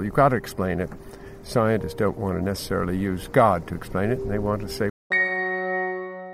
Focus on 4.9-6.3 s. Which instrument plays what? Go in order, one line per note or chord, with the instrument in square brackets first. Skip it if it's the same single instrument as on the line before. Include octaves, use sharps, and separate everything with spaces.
[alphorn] F#3 [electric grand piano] A#6 C#7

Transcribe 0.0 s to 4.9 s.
You've got to explain it. Scientists don't want to necessarily use God to explain it, and they want to say